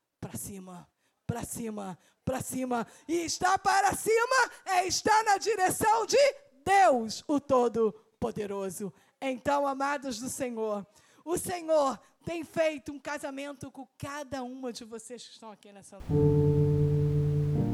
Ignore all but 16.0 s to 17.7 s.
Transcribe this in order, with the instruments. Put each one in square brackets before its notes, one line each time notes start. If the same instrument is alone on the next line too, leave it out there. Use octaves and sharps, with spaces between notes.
[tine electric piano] G#1 F#2 D3
A#2 G3 A#3 D4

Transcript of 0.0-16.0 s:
para cima, para cima, para cima. E estar para cima é estar na direção de Deus, o Todo-Poderoso. Então, amados do Senhor, o Senhor tem feito um casamento com cada uma de vocês que estão aqui nessa